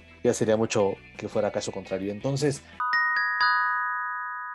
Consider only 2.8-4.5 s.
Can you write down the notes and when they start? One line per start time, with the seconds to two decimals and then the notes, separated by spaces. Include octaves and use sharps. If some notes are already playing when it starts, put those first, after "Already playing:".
Already playing: B5 D#6 F#6
2.93 A#6
3.16 G#6
3.41 B5 D#6 F#6 G#6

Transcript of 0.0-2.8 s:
ya sería mucho que fuera caso contrario. Entonces,